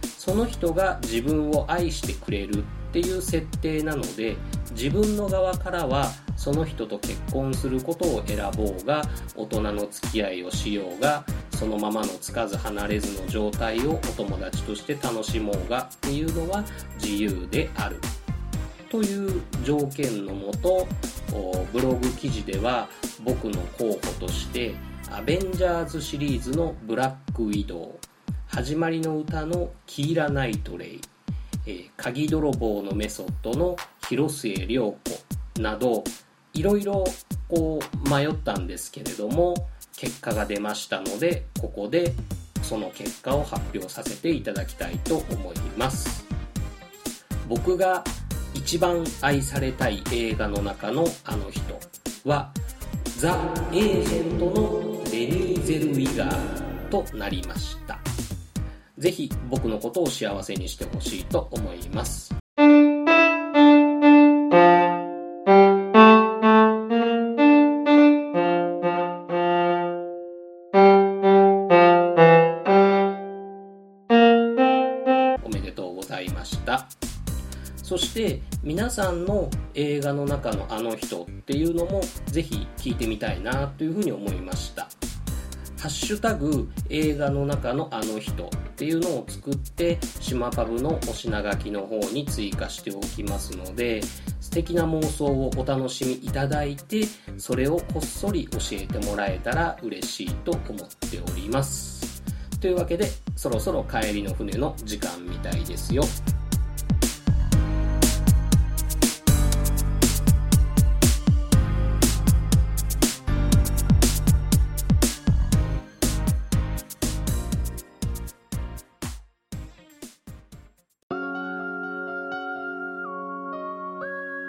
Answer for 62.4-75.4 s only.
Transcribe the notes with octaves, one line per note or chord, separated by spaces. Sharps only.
D4
E4
D4
D4
F3
G3
A3
A3
A#3
D4
D4
F3
F3
F3
G3
G3
F3
E3
G3
A#3
C4
C4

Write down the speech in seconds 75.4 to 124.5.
おめでとうございました。そして皆さんの映画の中のあの人っていうのもぜひ聞いてみたいなというふうに思いました。ハッシュタグ映画の中のあの人っていうのを作って島株のお品書きの方に追加しておきますので素敵な妄想をお楽しみいただいてそれをこっそり教えてもらえたら嬉しいと思っております。というわけでそろそろ帰りの船の時間みたいですよ。